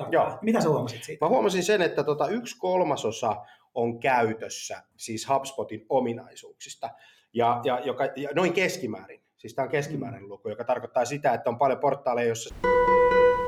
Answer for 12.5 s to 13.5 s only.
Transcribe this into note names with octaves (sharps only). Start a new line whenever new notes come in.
B4
B4
B4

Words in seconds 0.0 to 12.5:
dataa. Joo. Mitä sä huomasit siitä? Mä huomasin sen, että tota yksi kolmasosa on käytössä, siis HubSpotin ominaisuuksista, ja, ja, joka, ja noin keskimäärin. Siis tämä on keskimääräinen luku, joka tarkoittaa sitä, että on paljon portaaleja, jossa,